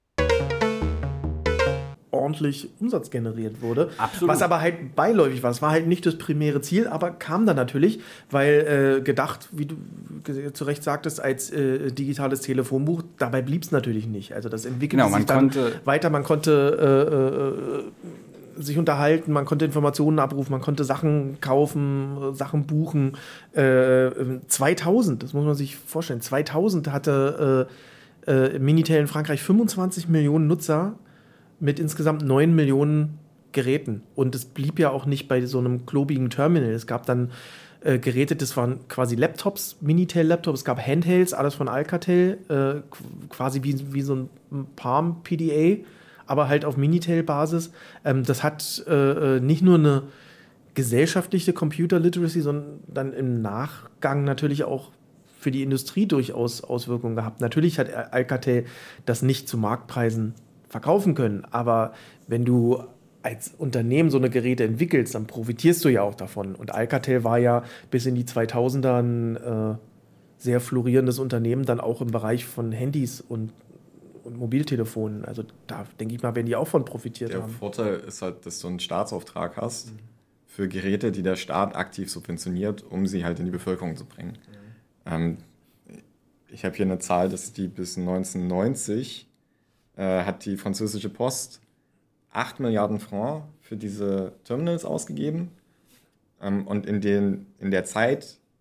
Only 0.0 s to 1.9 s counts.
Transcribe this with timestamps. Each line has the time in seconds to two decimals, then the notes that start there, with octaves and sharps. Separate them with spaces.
0.18 D#2 B4 C#5
0.29 A#4 C5
0.40 C#3
0.50 A#4
0.61 A3 A4 B4
0.82 D#2
1.03 C#3
1.24 D#2
1.46 D#2 A4 B4
1.59 A#4 C5
1.66 C#3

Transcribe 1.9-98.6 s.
ordentlich Umsatz generiert wurde. Absolut. Was aber halt beiläufig war. Es war halt nicht das primäre Ziel, aber kam dann natürlich, weil äh, gedacht, wie du zu Recht sagtest, als äh, digitales Telefonbuch, dabei blieb es natürlich nicht. Also das entwickelte Genau, sich dann konnte- weiter, man konnte äh, äh, sich unterhalten, man konnte Informationen abrufen, man konnte Sachen kaufen, Sachen buchen. Äh, äh, 2000, das muss man sich vorstellen, 2000 hatte äh, äh, Minitel in Frankreich 25 Millionen Nutzer mit insgesamt 9 Millionen Geräten. Und es blieb ja auch nicht bei so einem klobigen Terminal. Es gab dann äh, Geräte, das waren quasi Laptops, Minitel-Laptops, es gab Handhelds, alles von Alcatel, äh, qu- quasi wie, wie so ein Palm PDA, aber halt auf Minitel-Basis. Ähm, das hat äh, äh, nicht nur eine gesellschaftliche Computer Literacy, sondern dann im Nachgang natürlich auch für die Industrie durchaus Auswirkungen gehabt. Natürlich hat Alcatel das nicht zu Marktpreisen verkaufen können, aber wenn du als Unternehmen so eine Geräte entwickelst, dann profitierst du ja auch davon. Und Alcatel war ja bis in die 2000er ein äh, sehr florierendes Unternehmen, dann auch im Bereich von Handys und, und Mobiltelefonen. Also da denke ich mal, werden die auch von profitiert Der haben. Vorteil ist halt, dass du einen Staatsauftrag hast für Geräte, die der Staat aktiv subventioniert, um sie halt in die Bevölkerung zu bringen. Ähm, ich habe hier eine Zahl, dass die bis 1990 äh, hat die französische Post 8 Milliarden Francs für diese Terminals ausgegeben ähm, und in, den, in der Zeit